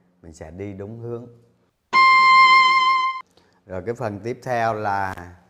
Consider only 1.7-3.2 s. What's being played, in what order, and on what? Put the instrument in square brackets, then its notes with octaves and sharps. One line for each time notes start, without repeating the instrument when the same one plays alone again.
[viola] C6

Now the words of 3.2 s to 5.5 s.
rồi cái phần tiếp theo là